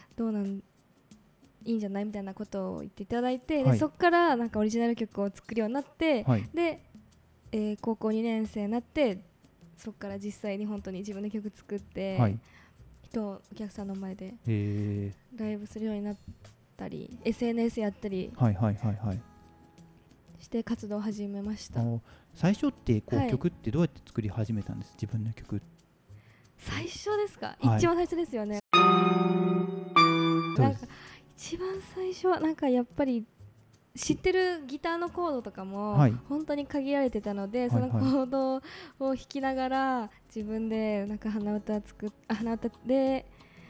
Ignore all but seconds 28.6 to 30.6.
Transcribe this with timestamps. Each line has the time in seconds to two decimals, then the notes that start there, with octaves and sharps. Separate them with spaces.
28.74 F3 G3 F#4 D#6
29.96 E3 D6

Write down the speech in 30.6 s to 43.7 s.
なんか一番最初はなんかやっぱり知ってるギターのコードとかも本当に限られてたので、はい、そのコードを弾きながら自分でなんか鼻歌作っ鼻歌で